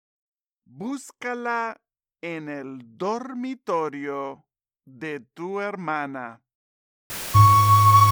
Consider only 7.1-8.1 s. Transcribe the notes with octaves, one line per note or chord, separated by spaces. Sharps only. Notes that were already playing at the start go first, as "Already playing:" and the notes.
G#2 C#6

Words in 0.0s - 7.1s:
Búscala en el dormitorio de tu hermana.